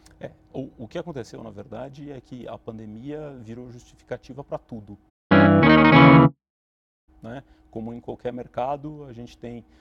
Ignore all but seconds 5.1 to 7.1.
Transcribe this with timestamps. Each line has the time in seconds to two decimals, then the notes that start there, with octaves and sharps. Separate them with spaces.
5.31 G2 E3 C#4
5.62 D#2 C#4
5.66 D#3 D#4
5.77 C#4
5.85 D#4
5.92 D#2 C#3 E3 C#4